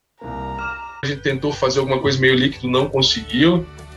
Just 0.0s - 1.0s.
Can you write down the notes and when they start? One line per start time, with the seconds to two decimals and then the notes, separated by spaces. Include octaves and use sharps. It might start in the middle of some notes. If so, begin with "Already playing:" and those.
0.21 C2 A#3 A#5
0.59 D6 F6 E7